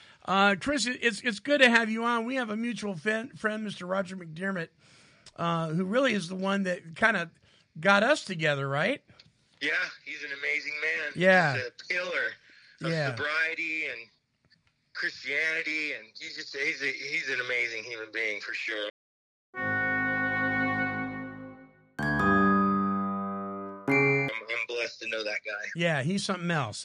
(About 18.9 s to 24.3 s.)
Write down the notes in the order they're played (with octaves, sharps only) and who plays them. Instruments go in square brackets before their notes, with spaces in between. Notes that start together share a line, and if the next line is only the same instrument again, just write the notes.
[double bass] G#1 C4 [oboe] F#4
[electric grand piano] D2 [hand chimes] G6 G#6
[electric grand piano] G2 [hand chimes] D#6
[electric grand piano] C#3 [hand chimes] C#4 C7 D7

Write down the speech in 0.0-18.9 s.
Uh, Chris, it's it's good to have you on. We have a mutual friend, friend Mr. Roger McDermott, uh, who really is the one that kind of got us together, right? Yeah, he's an amazing man. Yeah. He's a pillar of Yeah. sobriety and Christianity, and he's just he's a, he's an amazing human being for sure.